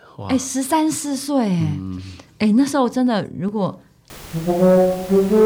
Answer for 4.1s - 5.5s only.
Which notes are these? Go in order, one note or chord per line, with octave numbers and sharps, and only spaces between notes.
E3
F3
F#3
G3
A3